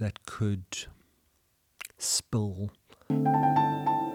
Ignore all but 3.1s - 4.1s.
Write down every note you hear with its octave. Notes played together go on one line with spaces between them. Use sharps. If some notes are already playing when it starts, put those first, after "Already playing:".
Already playing: D3 A3 C4
G5
A5
G5
A5
A5